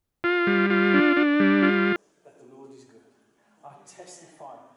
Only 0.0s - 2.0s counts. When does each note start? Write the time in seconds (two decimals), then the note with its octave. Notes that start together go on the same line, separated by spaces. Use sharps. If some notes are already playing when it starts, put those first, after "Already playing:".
0.24 F4
0.47 G3
0.70 F4
0.94 D4
1.17 D4
1.40 G3
1.62 F4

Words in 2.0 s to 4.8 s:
that the Lord is good. I testify